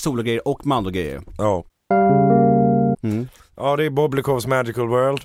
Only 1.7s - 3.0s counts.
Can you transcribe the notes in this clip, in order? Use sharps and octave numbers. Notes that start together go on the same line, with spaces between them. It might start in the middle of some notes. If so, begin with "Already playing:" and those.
G3 F5
C#3
A#3